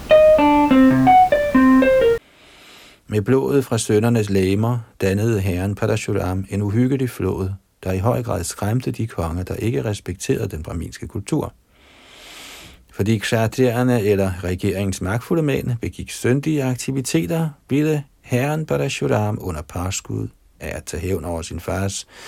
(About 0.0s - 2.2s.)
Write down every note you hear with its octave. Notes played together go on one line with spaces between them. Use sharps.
D#5
D4
C4
C3
F#5
D5
C4
C5
A#4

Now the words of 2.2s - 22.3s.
Med blodet fra søndernes læmer dannede herren Parashuram en uhyggelig flod, der i høj grad skræmte de konger, der ikke respekterede den braminske kultur. Fordi kshatriyerne eller regeringens magtfulde mænd begik syndige aktiviteter, ville herren Parashuram under parskud af at tage hævn over sin fars